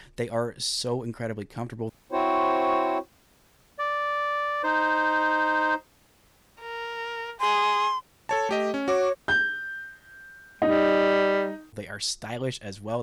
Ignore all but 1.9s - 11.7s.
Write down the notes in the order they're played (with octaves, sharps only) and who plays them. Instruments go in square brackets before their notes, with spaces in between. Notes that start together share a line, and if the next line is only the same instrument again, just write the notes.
[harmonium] C4 E4 F#4 C5 C#5
[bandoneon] D5
D#4 C5
[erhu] A#4
[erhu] G#4 [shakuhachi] C6
[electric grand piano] A4 C#5 A5
A3 G4 D#5
C#4
[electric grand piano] F#4 D6 [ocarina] C#5
[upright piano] G6
[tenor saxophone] G3 [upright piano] D#4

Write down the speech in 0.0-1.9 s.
They are so incredibly comfortable.